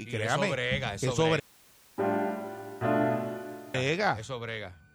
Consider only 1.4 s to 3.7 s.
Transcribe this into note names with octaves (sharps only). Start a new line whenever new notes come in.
A2 G3 D4 F4
B2 A3 D4 F4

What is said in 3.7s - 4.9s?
brega. Eso brega.